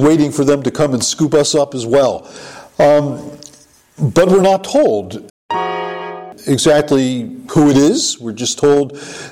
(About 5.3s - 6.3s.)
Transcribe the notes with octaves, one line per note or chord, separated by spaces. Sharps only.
F3 F#4 G#4 D#5 A#5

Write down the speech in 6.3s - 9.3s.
exactly who it is. We're just told